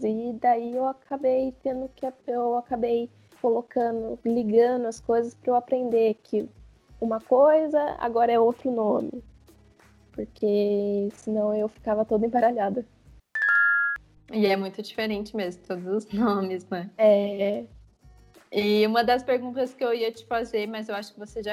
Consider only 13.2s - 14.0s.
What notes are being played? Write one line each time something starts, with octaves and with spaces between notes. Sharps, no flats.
A6
G#6
F6
G#6